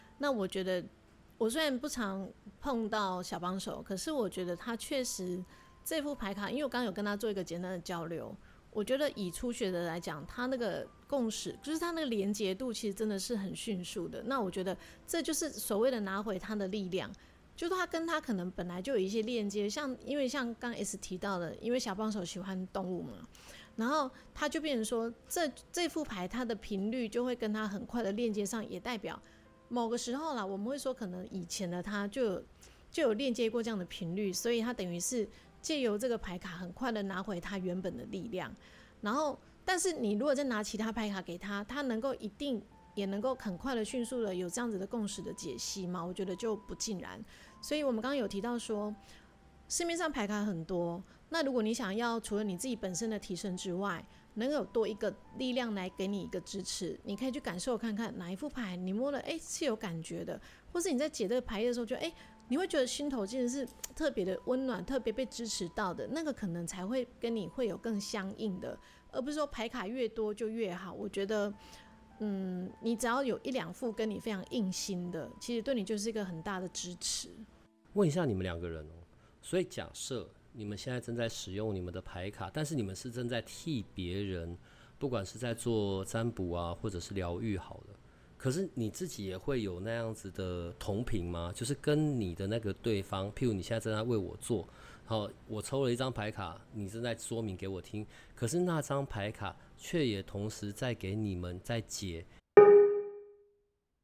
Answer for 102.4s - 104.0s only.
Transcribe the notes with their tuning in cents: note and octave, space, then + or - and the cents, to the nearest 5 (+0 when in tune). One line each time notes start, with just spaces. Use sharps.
G#4 -25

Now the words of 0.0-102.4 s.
那我觉得。我虽然不常碰到小帮手，可是我觉得他确实这副牌卡，因为我刚刚有跟他做一个简单的交流，我觉得以初学者来讲，他那个共识就是他那个连接度其实真的是很迅速的。那我觉得这就是所谓的拿回他的力量，就是他跟他可能本来就有一些链接，像因为像刚 S 提到的，因为小帮手喜欢动物嘛，然后他就变成说，这这副牌它的频率就会跟他很快的链接上，也代表。某个时候啦，我们会说，可能以前的他就有就有链接过这样的频率，所以他等于是借由这个牌卡，很快的拿回他原本的力量。然后，但是你如果再拿其他牌卡给他，他能够一定也能够很快的、迅速的有这样子的共识的解析吗？我觉得就不尽然。所以我们刚刚有提到说，市面上牌卡很多，那如果你想要除了你自己本身的提升之外，能有多一个力量来给你一个支持，你可以去感受看看哪一副牌你摸了，哎、是有感觉的，或是你在解这个牌的时候，就哎、你会觉得心头其实是 特别的温暖，特别被支持到的，那个可能才会跟你会有更相应的，而不是说牌卡越多就越好。我觉得，嗯，你只要有一两副跟你非常硬心的，其实对你就是一个很大的支持。问一下你们两个人哦，所以假设。你们现在正在使用你们的牌卡，但是你们是正在替别人，不管是在做占卜啊，或者是疗愈好了。可是你自己也会有那样子的同频吗？就是跟你的那个对方，譬如你现在正在为我做，好，我抽了一张牌卡，你正在说明给我听，可是那张牌卡却也同时在给你们在解